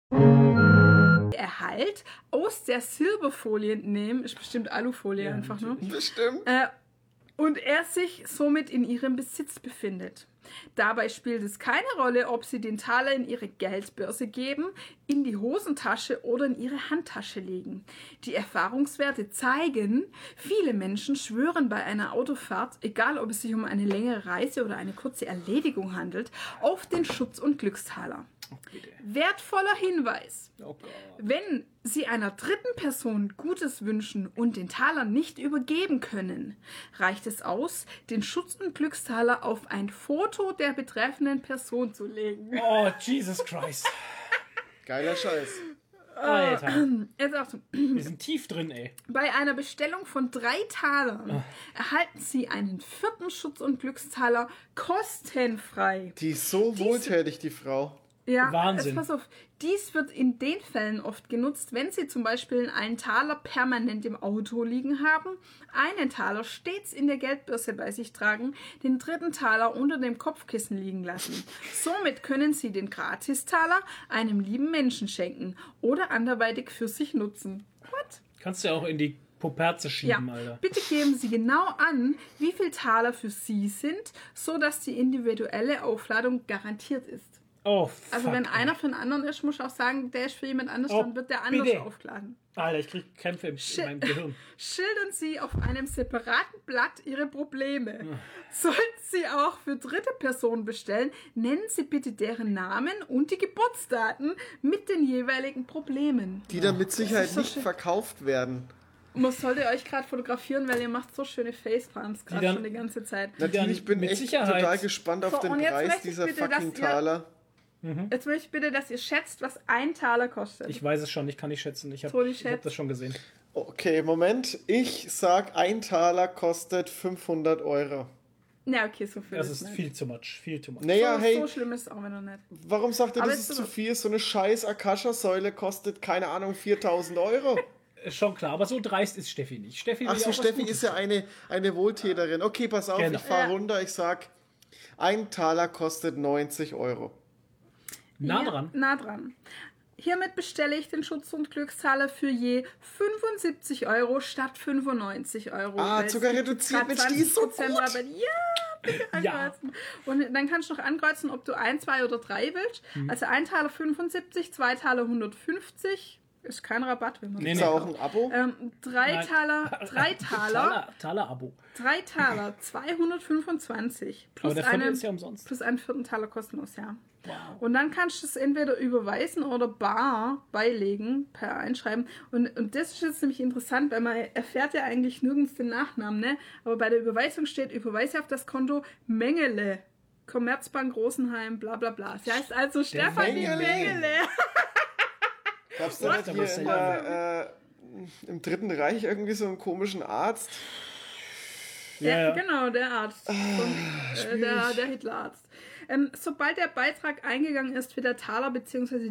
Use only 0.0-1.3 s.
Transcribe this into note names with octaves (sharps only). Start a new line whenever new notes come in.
C#3 A#3
G#2 E3 F6